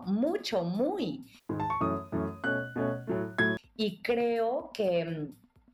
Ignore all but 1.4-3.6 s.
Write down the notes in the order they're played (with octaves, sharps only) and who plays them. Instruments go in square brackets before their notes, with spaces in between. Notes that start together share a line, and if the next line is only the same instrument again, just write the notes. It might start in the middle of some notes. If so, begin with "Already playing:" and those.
[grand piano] G#2 D#3 G#3
A5
C#6
F#2 E3 A3 C#4 D#6
F#2 E3 A3 C#4
B2 A3 C#4 F#6
B2 A3 C#4
A2 F#3 A3
A2 F#3 A3 G#6